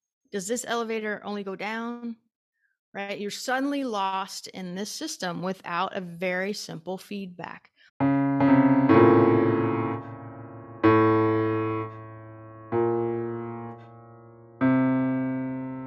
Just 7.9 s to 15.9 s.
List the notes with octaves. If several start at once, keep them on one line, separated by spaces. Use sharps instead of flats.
C#3
C#3
C3
A2
A#2
A2
A#2
C3